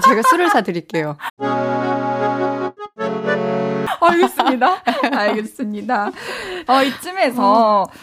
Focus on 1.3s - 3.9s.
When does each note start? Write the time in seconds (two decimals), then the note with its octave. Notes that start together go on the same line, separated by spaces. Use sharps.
1.40 B2 G#3 C#4 G#4
1.81 F#4
2.20 G#4
2.39 F#4
2.60 F#4
2.79 G#4
2.99 C#3 F#3 A3 A4 C#5
3.26 B4 D5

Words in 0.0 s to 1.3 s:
제가 술을 사드릴게요.